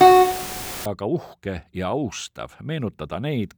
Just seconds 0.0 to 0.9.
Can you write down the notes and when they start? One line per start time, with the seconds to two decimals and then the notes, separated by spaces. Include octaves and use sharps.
0.01 F#4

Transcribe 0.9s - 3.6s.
aga uhke ja austav meenutada neid,